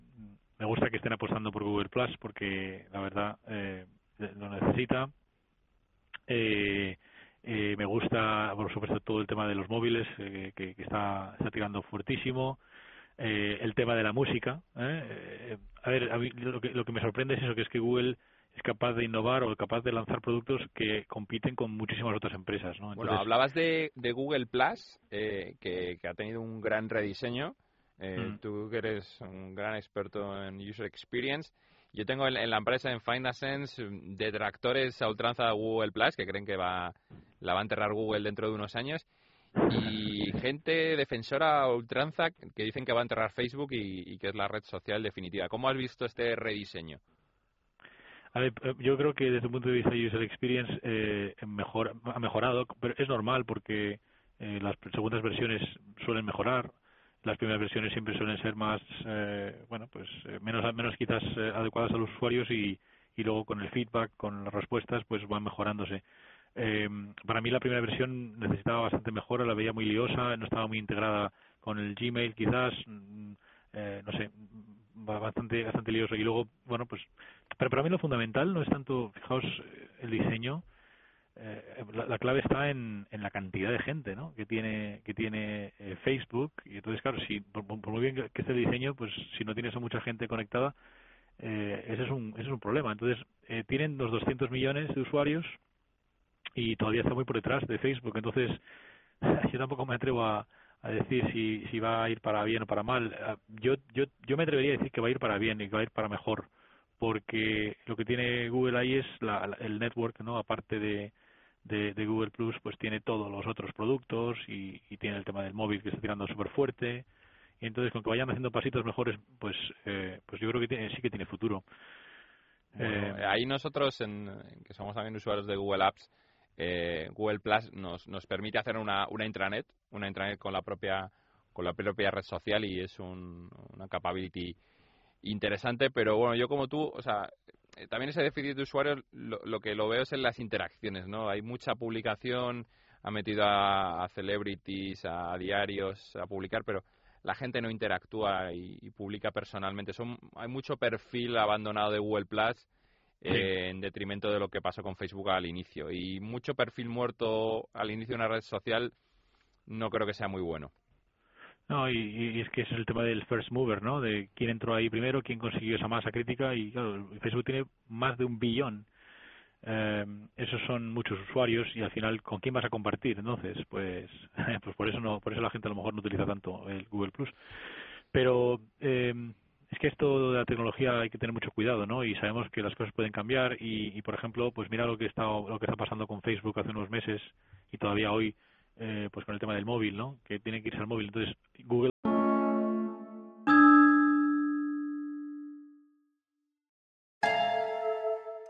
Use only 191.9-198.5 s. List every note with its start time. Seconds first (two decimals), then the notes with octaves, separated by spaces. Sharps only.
192.05 A3 C#4 F4 D#5
193.47 D4 D#6 E6 G#6
197.23 A4 E5 F5 G#5 A#5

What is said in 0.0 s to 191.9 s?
me gusta que estén apostando por Google Plus porque la verdad eh, lo necesita. Eh, eh, me gusta, por supuesto, todo el tema de los móviles que, que, está, está tirando fuertísimo. Eh, el tema de la música. ¿eh? a ver, a mí lo, que, lo que me sorprende es eso, que es que Google es capaz de innovar o capaz de lanzar productos que compiten con muchísimas otras empresas. ¿no? bueno, hablabas de, de Google Plus, eh, que, ha tenido un gran rediseño. Eh, mm. Tú que eres un gran experto en User Experience. Yo tengo en, la empresa, en Find a Sense, detractores a ultranza de Google Plus, que creen que va, la va a enterrar Google dentro de unos años. Y gente defensora a ultranza que dicen que va a enterrar Facebook y que es la red social definitiva. ¿Cómo has visto este rediseño? A ver, eh, yo creo que desde el punto de vista de user experience eh, mejor, ha mejorado, pero es normal porque eh, las segundas versiones suelen mejorar, las primeras versiones siempre suelen ser más, eh, bueno, pues eh, menos, menos quizás adecuadas a los usuarios y, y luego con el feedback, con las respuestas, pues van mejorándose. Eh, para mí la primera versión necesitaba bastante mejora, la veía muy liosa, no estaba muy integrada con el Gmail quizás, mm, eh, no sé, bastante bastante lioso. Y luego bueno pues pero para mí lo fundamental no es tanto fijaos el diseño eh, la, clave está en, en, la cantidad de gente ¿no? que tiene que tiene eh, Facebook. Y entonces claro si por, muy bien que esté el diseño pues si no tienes a mucha gente conectada eh, ese es un ese es un problema. Entonces eh, tienen los 200 millones de usuarios y todavía está muy por detrás de Facebook. Entonces yo tampoco me atrevo a, a decir si, si va a ir para bien o para mal ah, yo yo yo me atrevería a decir que va a ir para bien y que va a ir para mejor porque lo que tiene Google ahí es la, el network, ¿no? Aparte de, de, Google Plus, pues tiene todos los otros productos y, tiene el tema del móvil que está tirando súper fuerte. Y entonces, con que vayan haciendo pasitos mejores, pues, eh, pues yo creo que tiene, sí que tiene futuro. Eh, ahí nosotros, en, que somos también usuarios de Google Apps, eh, Google Plus nos, nos permite hacer una, una intranet, una intranet con la propia con la propia red social y es un, una capability interesante, pero bueno, yo como tú, o sea, eh, también ese déficit de usuarios lo, que lo veo es en las interacciones, ¿no? Hay mucha publicación, ha metido a, celebrities, a diarios a publicar, pero la gente no interactúa y, publica personalmente. Son, hay mucho perfil abandonado de Google Plus eh, en detrimento de lo que pasó con Facebook al inicio. Y mucho perfil muerto al inicio de una red social no creo que sea muy bueno. No, y, es que es el tema del first mover, ¿no? De quién entró ahí primero, quién consiguió esa masa crítica y claro, Facebook tiene más de un billón. Eh, esos son muchos usuarios y al final con quién vas a compartir entonces pues pues por eso no por eso la gente a lo mejor no utiliza tanto el Google Plus pero eh, es que esto de la tecnología hay que tener mucho cuidado no y sabemos que las cosas pueden cambiar y, y por ejemplo pues mira lo que está lo que está pasando con Facebook hace unos meses y todavía hoy eh, pues con el tema del móvil, ¿no? Que tiene que irse al móvil. Entonces, Google